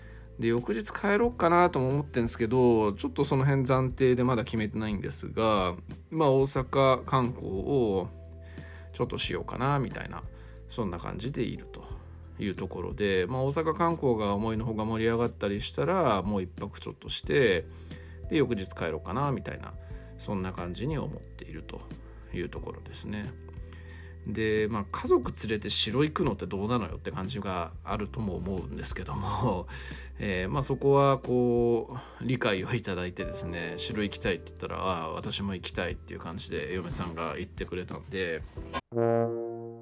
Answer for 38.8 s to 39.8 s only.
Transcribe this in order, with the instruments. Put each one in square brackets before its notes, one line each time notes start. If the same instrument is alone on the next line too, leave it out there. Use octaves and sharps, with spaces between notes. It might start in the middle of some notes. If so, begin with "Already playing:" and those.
[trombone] A#2